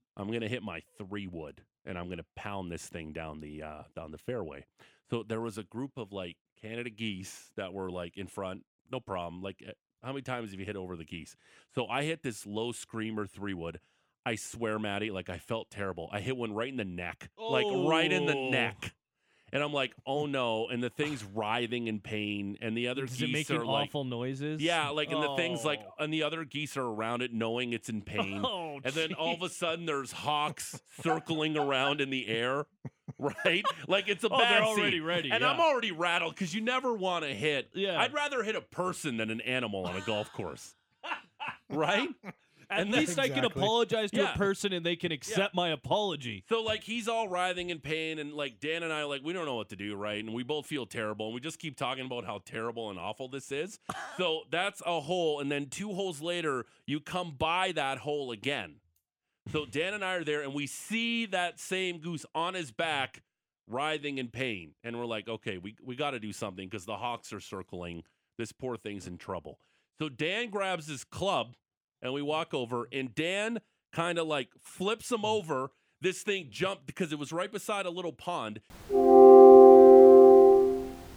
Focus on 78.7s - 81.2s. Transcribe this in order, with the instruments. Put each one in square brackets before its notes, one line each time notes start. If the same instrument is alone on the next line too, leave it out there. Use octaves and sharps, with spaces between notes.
[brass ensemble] C4 F4 G4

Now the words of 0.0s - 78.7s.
I'm going to hit my three wood, and I'm going to pound this thing down the uh, down the fairway. So there was a group of like Canada geese that were like in front, no problem. Like, eh, how many times have you hit over the geese? So I hit this low screamer three wood. I swear, Maddie, like I felt terrible. I hit one right in the neck, like right in the Oh. neck. And I'm like, oh no, and the thing's writhing in pain, and the other Is geese it making are like, awful noises? yeah, like, and the thing's like, Oh. and the other geese are around it, knowing it's in pain, Oh, and then all of a sudden there's hawks circling around in the air. Right, like it's a Oh, bad they're already ready, and yeah. I'm already rattled because you never want to hit. Yeah. I'd rather hit a person than an animal on a golf course. right? At And least I can apologize to Yeah. a person and they can accept my apology. So like he's all writhing in pain, and like Dan and I like we don't know what to do, right? And we both feel terrible, and we just keep talking about how terrible and awful this is. so that's a hole, and then two holes later, you come by that hole again. So Dan and I are there, and we see that same goose on his back, writhing in pain, and we're like, okay, we we got to do something because the hawks are circling. This poor thing's in trouble. So Dan grabs his club, and we walk over, and Dan kind of like flips him over. This thing jumped because it was right beside a little pond.